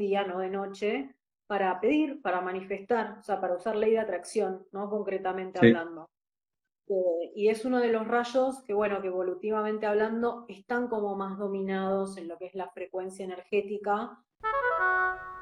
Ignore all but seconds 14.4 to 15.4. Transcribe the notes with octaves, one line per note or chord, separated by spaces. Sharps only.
A4
C#5
B4
E5
F#4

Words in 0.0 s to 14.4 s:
día, no de noche, para pedir, para manifestar, o sea, para usar ley de atracción, ¿no? Concretamente hablando. Eh, y es uno de los rayos que, bueno, que evolutivamente hablando están como más dominados en lo que es la frecuencia energética